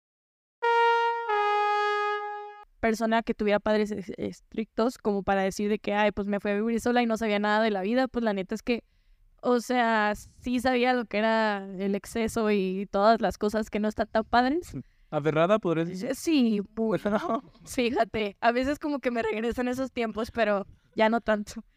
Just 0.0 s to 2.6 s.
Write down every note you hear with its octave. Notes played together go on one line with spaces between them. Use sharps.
A#4
G#4